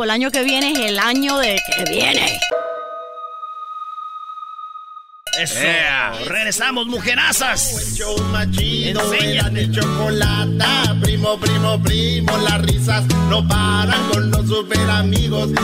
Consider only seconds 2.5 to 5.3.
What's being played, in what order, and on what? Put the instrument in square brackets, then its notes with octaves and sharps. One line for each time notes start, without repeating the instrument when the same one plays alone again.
[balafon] B4 D#5 E5 [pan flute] D#6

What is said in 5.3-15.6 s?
Eso. Yeah. Regresamos, mujerazas. más Enséñate. chocolata. Primo, primo, primo, las risas no paran con los super amigos.